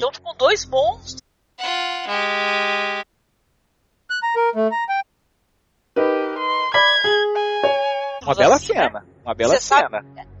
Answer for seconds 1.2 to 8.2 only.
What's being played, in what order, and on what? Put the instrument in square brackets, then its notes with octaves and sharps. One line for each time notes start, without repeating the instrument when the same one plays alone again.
[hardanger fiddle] F4 F#5
G#3 G4
[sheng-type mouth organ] F#6
A#5
A#4
A3
A#5
G5
[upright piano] D#4 A#4 B4 [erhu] G4
[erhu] C6
[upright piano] D5 B5 B6 [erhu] G#6
[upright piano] G#4
[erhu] G#5
[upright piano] C#5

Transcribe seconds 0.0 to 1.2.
Então, com dois monstros.